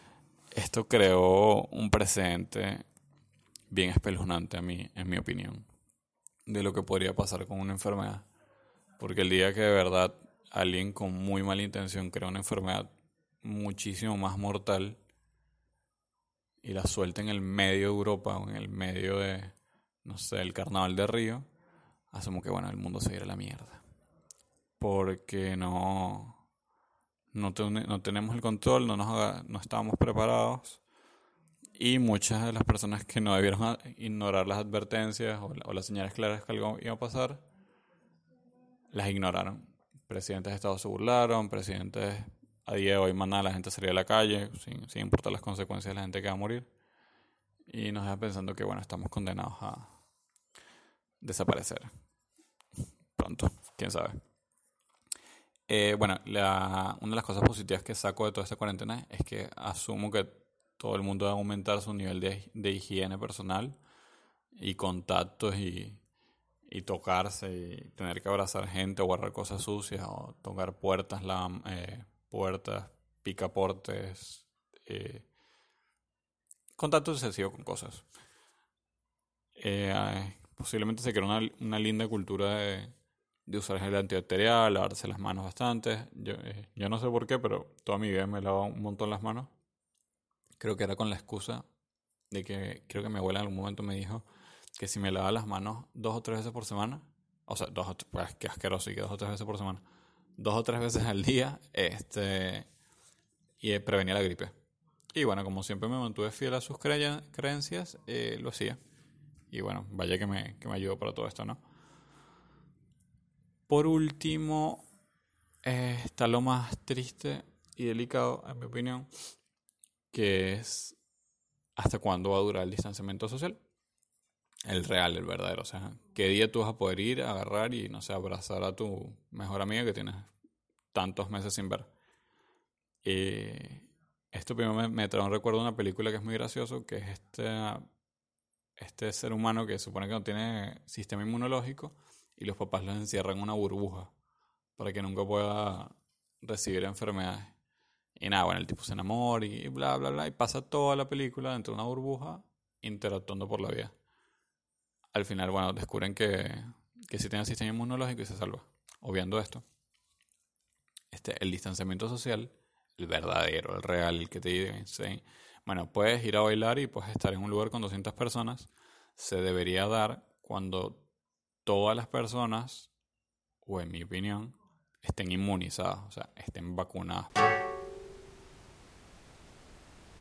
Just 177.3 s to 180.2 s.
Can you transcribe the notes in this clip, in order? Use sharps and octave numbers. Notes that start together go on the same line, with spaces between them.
F#4 G4 A4 C#5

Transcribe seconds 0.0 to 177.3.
esto creó un precedente bien espeluznante a mí, en mi opinión, de lo que podría pasar con una enfermedad. Porque el día que de verdad alguien con muy mala intención crea una enfermedad muchísimo más mortal y la suelta en el medio de Europa o en el medio de, no sé, el carnaval de Río, asumo que bueno, el mundo se irá a la mierda. Porque no, no, tenemos el control, no, nos no estábamos preparados y muchas de las personas que no debieron ignorar las advertencias o, las señales claras que algo iba a pasar, las ignoraron. Presidentes de Estado se burlaron, presidentes a día de hoy a la gente a salir a la calle sin, sin importar las consecuencias la gente que va a morir. Y nos deja pensando que bueno, estamos condenados a desaparecer. Pronto, quién sabe. Eh, bueno, una de las cosas positivas que saco de toda esta cuarentena es que asumo que todo el mundo va a aumentar su nivel de, higiene personal y contactos y, tocarse y tener que abrazar gente o guardar cosas sucias o tocar puertas, la, eh, puertas, picaportes, eh, contacto excesivo con cosas. posiblemente se crea una, una linda cultura de de usar gel antibacterial, lavarse las manos bastante. Yo, eh, no sé por qué, pero toda mi vida me he lavado un montón las manos. Creo que era con la excusa de que creo que mi abuela en algún momento me dijo que si me lavaba las manos dos o tres veces por semana, o sea, dos o pues, qué asqueroso y que dos o tres veces por semana, dos o tres veces al día, este, y prevenía la gripe. Y bueno, como siempre me mantuve fiel a sus creencias, eh, lo hacía. Y bueno, vaya que me, que me ayudó para todo esto, ¿no? Por último, eh, está lo más triste y delicado, en mi opinión, que es hasta cuándo va a durar el distanciamiento social. El real, el verdadero. O sea, qué día tú vas a poder ir a agarrar y, no sé, abrazar a tu mejor amiga que tienes tantos meses sin ver. Y esto primero me, me trae un recuerdo de una película que es muy gracioso, que es este, este ser humano que supone que no tiene sistema inmunológico y los papás los encierran en una burbuja para que nunca pueda recibir enfermedades. Y nada, bueno, el tipo se enamora y bla, bla, bla, y pasa toda la película dentro de una burbuja interactuando por la vida. Al final, bueno, descubren que, que sí tiene sistema inmunológico y se salva. Obviando esto. Este, el distanciamiento social, el verdadero, el real, el que te dice, bueno, puedes ir a bailar y puedes estar en un lugar con 200 personas, se debería dar cuando todas las personas, o en mi opinión, estén inmunizadas, o sea, estén vacunadas.